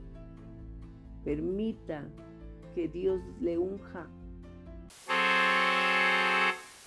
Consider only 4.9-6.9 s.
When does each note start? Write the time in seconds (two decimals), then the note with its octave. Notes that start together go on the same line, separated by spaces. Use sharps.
5.08 F#3 C4 G#4 A4 C5 C#5